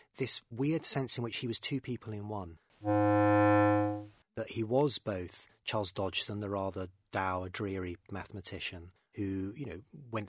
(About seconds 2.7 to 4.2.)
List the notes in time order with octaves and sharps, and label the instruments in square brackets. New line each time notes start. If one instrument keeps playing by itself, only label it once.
[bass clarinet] G#2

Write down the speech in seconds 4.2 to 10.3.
That he was both Charles Dodgson, the rather dour, dreary mathematician, who, you know, went